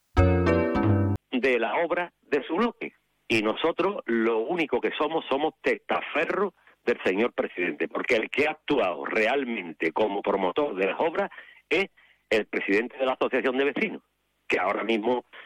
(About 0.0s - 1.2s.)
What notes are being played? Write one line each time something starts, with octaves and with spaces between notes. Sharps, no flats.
F2 C#4 F4 A#4 C#5
B3 E4 G4 B4 D5
F#2 G#3 C#4 E4
G#2
G2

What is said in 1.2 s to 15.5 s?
de la obra de su bloque. Y nosotros lo único que somos somos testaferros del señor presidente, porque el que ha actuado realmente como promotor de las obras es el presidente de la Asociación de Vecinos, que ahora mismo